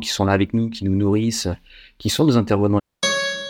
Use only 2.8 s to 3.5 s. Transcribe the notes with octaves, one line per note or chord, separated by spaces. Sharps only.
C#5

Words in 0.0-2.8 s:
qui sont là avec nous, qui nous nourrissent, qui sont des intervenants